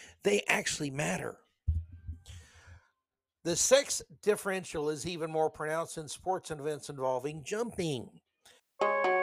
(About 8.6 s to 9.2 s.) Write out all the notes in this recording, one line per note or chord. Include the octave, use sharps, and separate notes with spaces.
G#3 C#5
F#3